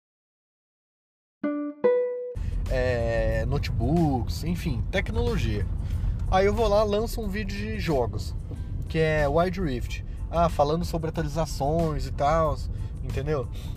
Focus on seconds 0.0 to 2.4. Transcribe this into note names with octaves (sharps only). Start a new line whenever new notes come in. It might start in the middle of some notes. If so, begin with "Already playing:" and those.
D4
B4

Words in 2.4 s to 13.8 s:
é, notebooks, enfim, tecnologia. Aí eu vou lá, lanço um vídeo de jogos, que é Wide Rift. Ah, falando sobre atualizações e tal, entendeu?